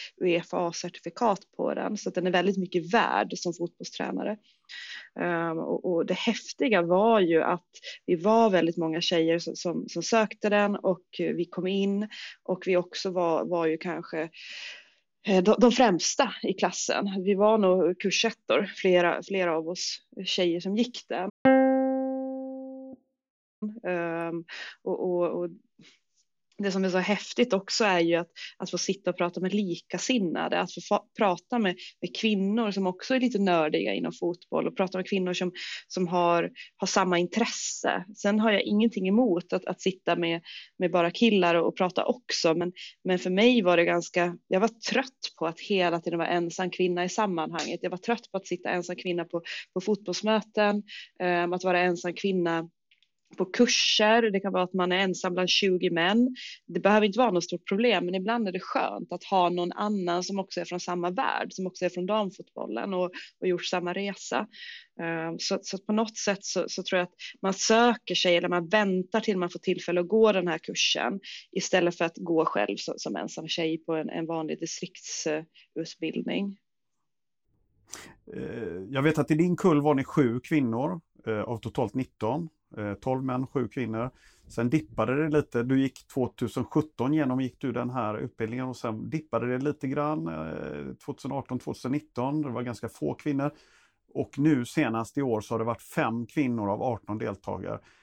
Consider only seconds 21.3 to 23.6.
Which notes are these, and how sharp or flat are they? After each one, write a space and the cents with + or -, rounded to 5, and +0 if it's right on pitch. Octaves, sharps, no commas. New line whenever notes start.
C4 +15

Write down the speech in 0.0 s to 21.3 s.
Uefa-certifikat på den så att den är väldigt mycket värd som fotbollstränare. Ehm, och, och, det häftiga var ju att vi var väldigt många tjejer som, som, som, sökte den och vi kom in och vi också var, var ju kanske eh, de, de främsta i klassen. Vi var nog kursettor, flera, flera av oss tjejer som gick den.